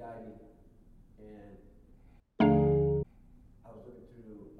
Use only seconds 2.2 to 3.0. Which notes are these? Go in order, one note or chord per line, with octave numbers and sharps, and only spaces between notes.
D#2 D3 F3 A3 D4 G#4 F5 A#5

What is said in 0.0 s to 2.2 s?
guide me. And